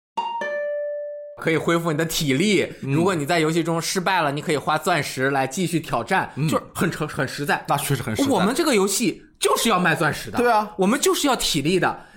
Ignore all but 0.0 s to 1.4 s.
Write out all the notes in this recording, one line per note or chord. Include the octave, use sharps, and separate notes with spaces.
A#5
D5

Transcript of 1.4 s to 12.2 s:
可以恢复你的体力。如果你在游戏中失败了，你可以花钻石来继续挑战，就是很诚很实在。那确实很实在。我们这个游戏就是要卖钻石的，对啊，嗯我们就是要体力的。